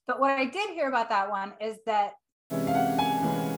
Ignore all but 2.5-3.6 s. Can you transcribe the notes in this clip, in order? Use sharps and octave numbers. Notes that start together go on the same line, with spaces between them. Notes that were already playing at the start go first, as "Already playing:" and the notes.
Already playing: C2 C3 E3 G#3 C#4 E5
F5
F#5
G#5
C2 C3 E3 G#3 C#4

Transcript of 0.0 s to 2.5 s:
But what I did hear about that one is that